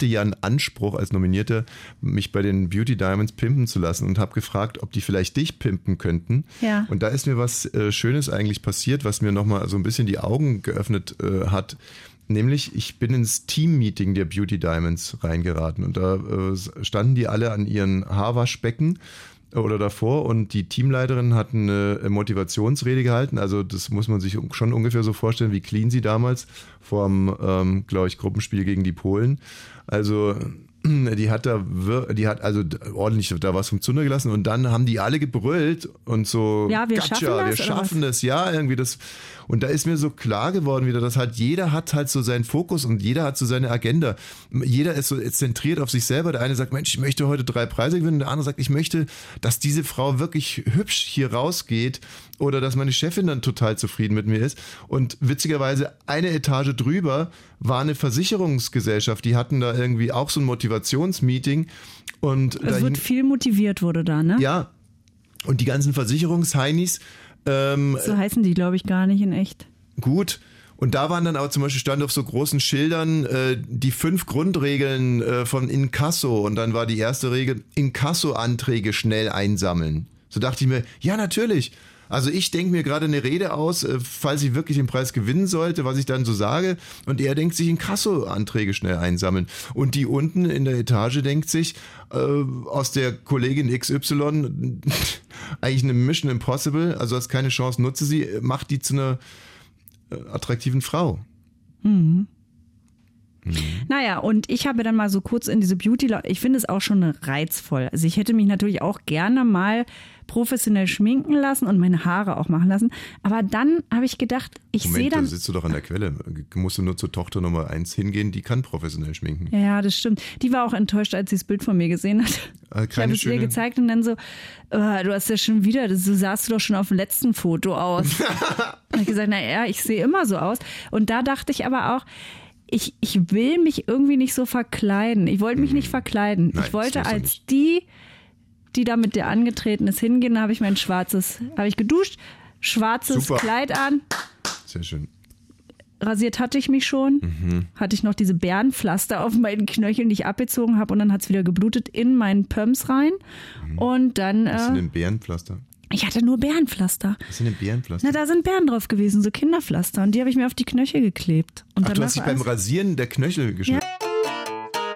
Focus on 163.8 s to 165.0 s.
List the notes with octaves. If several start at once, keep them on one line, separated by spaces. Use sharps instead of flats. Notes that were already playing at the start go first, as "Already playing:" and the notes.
F#4
F4 F#4 A4
A#3 B3 D4 E4
A2
G#3 A#4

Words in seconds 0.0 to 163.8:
ja einen Anspruch als Nominierter, mich bei den Beauty Diamonds pimpen zu lassen und habe gefragt, ob die vielleicht dich pimpen könnten. Ja. Und da ist mir was äh, Schönes eigentlich passiert, was mir nochmal so ein bisschen die Augen geöffnet äh, hat. Nämlich, ich bin ins Team-Meeting der Beauty Diamonds reingeraten und da äh, standen die alle an ihren Haarwaschbecken oder davor und die Teamleiterin hat eine Motivationsrede gehalten. Also das muss man sich schon ungefähr so vorstellen, wie clean sie damals vorm, ähm, glaube ich, Gruppenspiel gegen die Polen. Also die hat da, die hat also ordentlich da was vom Zunder gelassen und dann haben die alle gebrüllt und so, Ja, wir schaffen das, wir schaffen das, ja, irgendwie das. Und da ist mir so klar geworden wieder, dass halt jeder hat halt so seinen Fokus und jeder hat so seine Agenda. Jeder ist so zentriert auf sich selber. Der eine sagt, Mensch, ich möchte heute drei Preise gewinnen. Der andere sagt, ich möchte, dass diese Frau wirklich hübsch hier rausgeht oder dass meine Chefin dann total zufrieden mit mir ist. Und witzigerweise eine Etage drüber war eine Versicherungsgesellschaft. Die hatten da irgendwie auch so ein Motivationsmeeting und Es wird viel motiviert, wurde da, ne? ja. Und die ganzen Versicherungsheinis, ähm, So heißen die, glaube ich, gar nicht in echt. gut. Und da waren dann auch zum Beispiel stand auf so großen Schildern äh, die fünf Grundregeln äh, von Inkasso. Und dann war die erste Regel, Inkasso-Anträge schnell einsammeln. So dachte ich mir, ja, natürlich. Also ich denke mir gerade eine Rede aus, äh, falls ich wirklich den Preis gewinnen sollte, was ich dann so sage. Und er denkt sich Inkasso-Anträge schnell einsammeln. Und die unten in der Etage denkt sich, äh, aus der Kollegin XY, eigentlich eine Mission Impossible, also hast keine Chance, nutze sie, macht die zu einer äh, attraktiven Frau. Naja, und ich habe dann mal so kurz in diese Beauty, ich finde es auch schon reizvoll. Also ich hätte mich natürlich auch gerne mal professionell schminken lassen und meine Haare auch machen lassen. Aber dann habe ich gedacht, ich sehe Moment, da dann. sitzt du doch an der Quelle. Musst du nur zur Tochter Nummer eins hingehen, die kann professionell schminken. Ja, das stimmt. Die war auch enttäuscht, als sie das Bild von mir gesehen hat. Äh, Ich habe es ihr gezeigt und dann so, äh, du hast ja schon wieder, so sahst du doch schon auf dem letzten Foto aus. und ich gesagt, na ja, ich sehe immer so aus. Und da dachte ich aber auch, ich, ich will mich irgendwie nicht so verkleiden. Ich wollte mich nicht verkleiden. Mhm. Nein, ich wollte als nicht. die, die da mit dir angetreten ist, hingehen, da habe ich mein schwarzes, habe ich geduscht, schwarzes Super. Kleid an, Sehr schön. rasiert hatte ich mich schon, Mhm. hatte ich noch diese Bärenpflaster auf meinen Knöcheln, die ich abgezogen habe und dann hat's wieder geblutet in meinen Pumps rein und dann, Was sind äh, denn Bärenpflaster? Ich hatte nur Bärenpflaster. Was sind denn Bärenpflaster? Na, da sind Bären drauf gewesen, so Kinderpflaster und die habe ich mir auf die Knöchel geklebt. Und Ach, du hast dich beim Rasieren der Knöchel geschnitten.